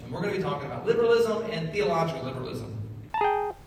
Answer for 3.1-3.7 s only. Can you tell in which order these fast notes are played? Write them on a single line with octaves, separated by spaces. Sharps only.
A5 A#5 G#4 G5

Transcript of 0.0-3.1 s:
And we're going to be talking about liberalism and theological liberalism.